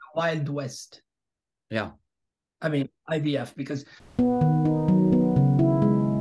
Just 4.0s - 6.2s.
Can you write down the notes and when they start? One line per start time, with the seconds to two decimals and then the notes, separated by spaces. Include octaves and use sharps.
4.19 B3
4.41 D#3
4.65 D#4
4.88 F#3
5.12 B3
5.36 C#3
5.59 E4
5.82 G#3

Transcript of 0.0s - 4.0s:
Wild West. Yeah. I mean, IVF, because